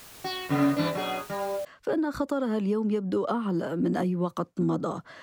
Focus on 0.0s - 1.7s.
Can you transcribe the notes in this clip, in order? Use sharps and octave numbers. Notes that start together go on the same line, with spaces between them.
F#4
F#2 C#3 B3
G2 E3 D4
B2 F#3 G#4
G3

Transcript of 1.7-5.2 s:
فإن خطرها اليوم يبدو أعلى من أي وقت مضى